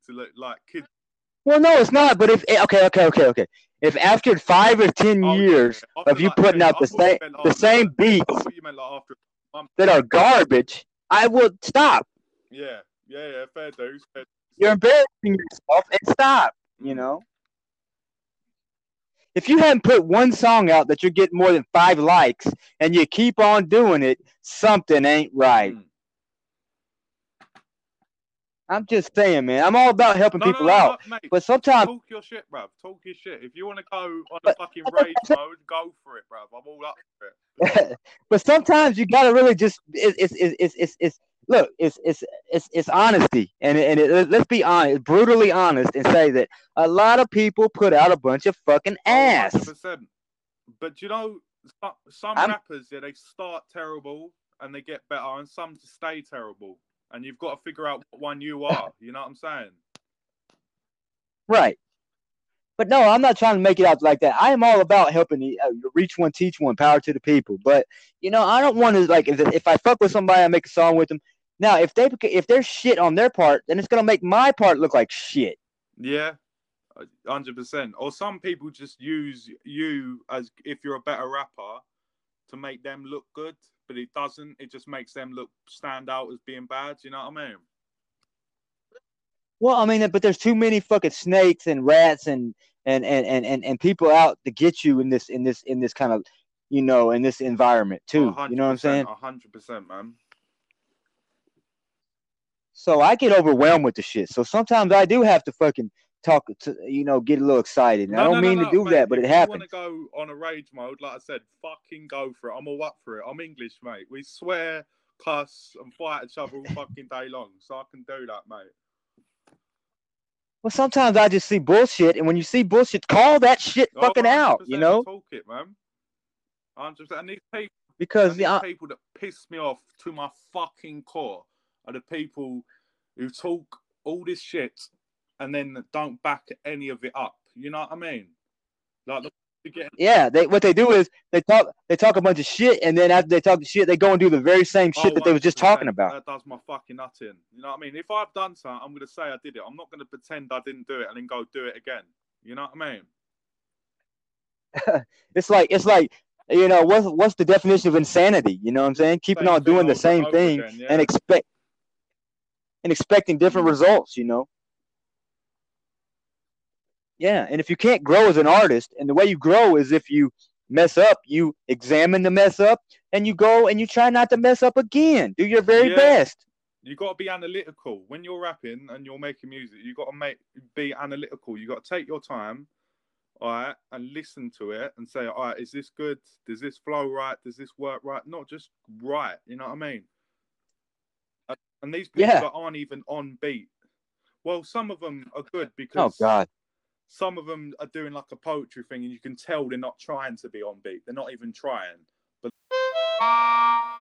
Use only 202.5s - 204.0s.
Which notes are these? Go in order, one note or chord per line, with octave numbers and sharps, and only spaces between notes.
C5
E5
A#5 D6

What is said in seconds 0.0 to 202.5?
to like, like kids. Well, no, it's not. But if eh, okay, okay, okay, okay. If after five or ten Oh, years yeah. Of you like putting ten- out I the same the same beats you meant like after. That are garbage, I will stop. Yeah, yeah, yeah. Fair dues. Fair dues. You're embarrassing yourself and stop. You know. If you haven't put one song out that you're getting more than five likes and you keep on doing it, something ain't right. Mm. I'm just saying, man. I'm all about helping No, people no, out. no, mate. But sometimes, Talk your shit, bruv. Talk your shit. If you want to go on a fucking rage mode, go for it, bruv. I'm all up for it. but sometimes you gotta really just it's it's it's it's, it's, it's look it's it's it's it's honesty and and it, let's be honest, brutally honest, and say that a lot of people put out a bunch of fucking oh, ass. 100%. But you know, some, some rappers, yeah, they start terrible and they get better, and some stay terrible. And you've got to figure out what one you are. You know what I'm saying? Right. But no, I'm not trying to make it out like that. I am all about helping the, uh, reach one, teach one, power to the people. But you know, I don't want to like if, if I fuck with somebody, I make a song with them. Now, if they if they're shit on their part, then it's gonna make my part look like shit. Yeah, hundred percent. Or some people just use you as if you're a better rapper to make them look good, but it doesn't. It just makes them look stand out as being bad. You know what I mean? Well, I mean, but there's too many fucking snakes and rats and and and and and, and people out to get you in this in this in this kind of you know in this environment too. You know what I'm saying? hundred percent, man. So I get overwhelmed with the shit. So sometimes I do have to fucking talk to you know get a little excited. And I don't mean to do mate, that, but if it you happens. want to go on a rage mode, like I said, fucking go for it. I'm all up for it. I'm English, mate. We swear, cuss, and fight each other all fucking day long, so I can do that, mate. Well, sometimes I just see bullshit, and when you see bullshit, call that shit Oh, fucking out. You know, talk it, man. 100%. And these people, because and these people that piss me off to my fucking core are the people who talk all this shit and then don't back any of it up. You know what I mean? Like the yeah, they what they do is they talk they talk a bunch of shit, and then after they talk the shit, they go and do the very same shit Oh, that they were just 100%. talking about. That does my fucking nut in. You know what I mean? If I've done something, I'm going to say I did it. I'm not going to pretend I didn't do it and then go do it again. You know what I mean? It's like it's like you know what's what's the definition of insanity? You know what I'm saying? Keeping Same on doing the same thing again, yeah. and expect and expecting different Mm. results. You know. Yeah, and if you can't grow as an artist, and the way you grow is if you mess up, you examine the mess up, and you go and you try not to mess up again. Do your very Yeah. best. You got to be analytical when you're rapping and you're making music. You got to make be analytical. You got to take your time, all right, and listen to it and say, all right, is this good? Does this flow right? Does this work right? Not just right. You know what I mean? And these people Yeah. that aren't even on beat, well, some of them are good oh, because Oh God. Some of them are doing like a poetry thing, and you can tell they're not trying to be on beat. They're not even trying. But